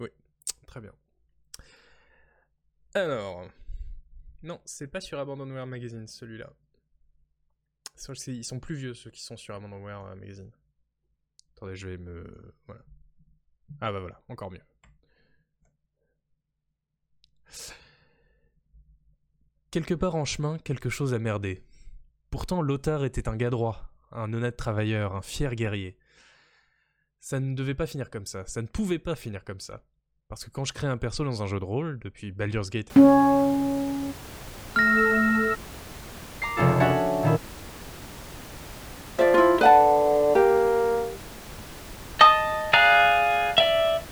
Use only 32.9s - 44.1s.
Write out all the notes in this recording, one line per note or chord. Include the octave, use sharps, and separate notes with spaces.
C#4
A3 E6 F6 A#6
A#5 D6 C7
F1 C#2 C#4 F4 A4
C#4 D4 F#4 C#5 E5 F#5
A#2 D#3 E4
F3 D5 E5
E4 F4
D3 B4 F#5 A5
A#3 G4
D#5 A5 D#6
G#4 D5 F5 A#5 F#6
D5 E5